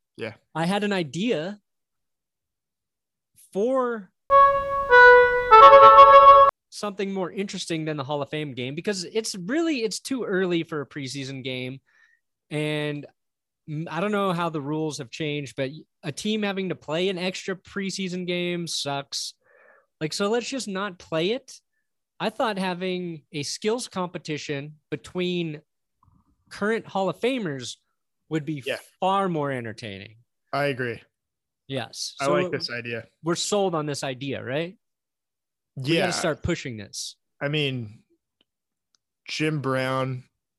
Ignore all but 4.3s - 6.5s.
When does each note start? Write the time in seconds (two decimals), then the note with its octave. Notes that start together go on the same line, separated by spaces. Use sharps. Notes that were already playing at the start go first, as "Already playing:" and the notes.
4.31 C#5
4.91 B4
5.52 A4
5.62 C#5
5.72 C#5
5.82 A4
5.97 C#5
6.12 C#5
6.26 C#5